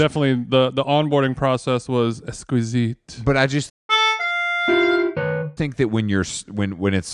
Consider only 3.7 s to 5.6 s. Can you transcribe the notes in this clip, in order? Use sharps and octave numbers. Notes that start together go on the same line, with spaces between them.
A4
F5
E4 F4 G4
D#3 B4 C#5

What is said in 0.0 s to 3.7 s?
definitely the the onboarding process was exquisite. but I just